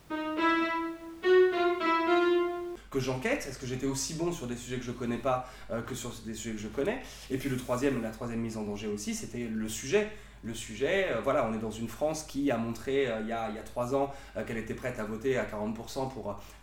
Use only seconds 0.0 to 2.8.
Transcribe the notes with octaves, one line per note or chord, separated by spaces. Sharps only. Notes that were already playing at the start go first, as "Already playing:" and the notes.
D#4
E4
F#4
F4
E4
F4